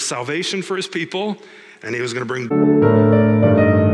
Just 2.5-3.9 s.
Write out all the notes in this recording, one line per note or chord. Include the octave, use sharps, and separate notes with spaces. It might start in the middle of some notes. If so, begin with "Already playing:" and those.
Already playing: D3 F#3 A3 D4 A4
A4
A2 A3 D4 A#4
D5
G2 D#3 A3 D5
D#5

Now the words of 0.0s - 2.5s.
salvation for his people and he was going to bring